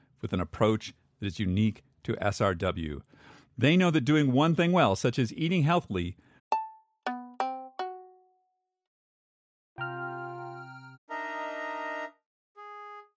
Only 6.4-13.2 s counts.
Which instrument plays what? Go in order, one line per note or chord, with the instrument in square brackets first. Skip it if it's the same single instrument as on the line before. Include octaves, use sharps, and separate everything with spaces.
[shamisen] A5
B3
C4
F#4
[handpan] C3 [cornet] F4 [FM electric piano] G5 A#5 F6
[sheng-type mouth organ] D4 D#4 A#4 D#5 E5 A#5
G#4